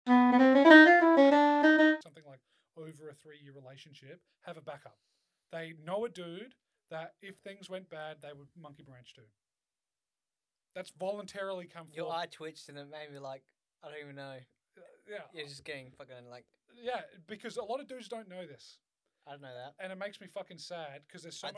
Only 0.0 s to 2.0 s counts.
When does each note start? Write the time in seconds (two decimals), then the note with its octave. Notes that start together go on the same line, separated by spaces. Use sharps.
0.08 B3
0.32 B3
0.39 C4
0.55 C#4
0.65 E4
0.70 D#4
0.86 F4
1.01 E4
1.17 C#4
1.32 D4
1.63 D#4
1.78 D#4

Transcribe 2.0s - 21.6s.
something like over a three year relationship, have a backup. They know a dude that if things went bad, they would monkey branch to. That's voluntarily come forth. Your eye twitched and it made me like I don't even know. Uh, yeah, You're just getting fucking like Yeah, because a lot of dudes don't know this, I don't know that. and it makes me fucking sad because there's so I much.